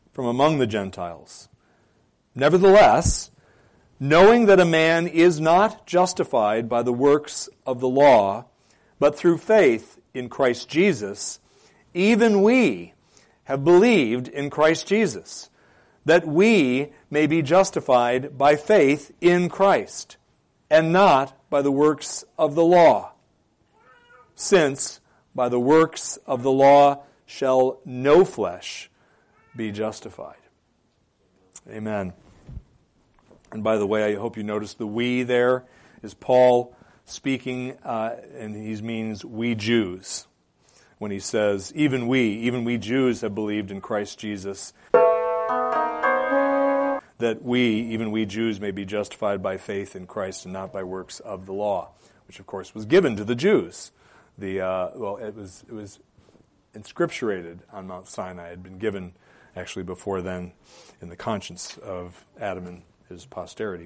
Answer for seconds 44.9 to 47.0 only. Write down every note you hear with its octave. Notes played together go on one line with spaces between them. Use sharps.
A3 B4
B3
A#3 D#4
B3 C5 C#5
C#4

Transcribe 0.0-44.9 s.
from among the Gentiles. Nevertheless, knowing that a man is not justified by the works of the law, but through faith in Christ Jesus, even we have believed in Christ Jesus, that we may be justified by faith in Christ, and not by the works of the law since by the works of the law shall no flesh be justified. Amen. And by the way, I hope you notice the we there is Paul speaking, uh, and he means we Jews. When he says, even we, even we Jews have believed in Christ Jesus,